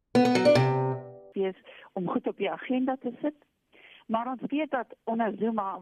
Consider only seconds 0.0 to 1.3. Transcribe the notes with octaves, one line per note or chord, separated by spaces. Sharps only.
B3
B3
F#3
D4
C3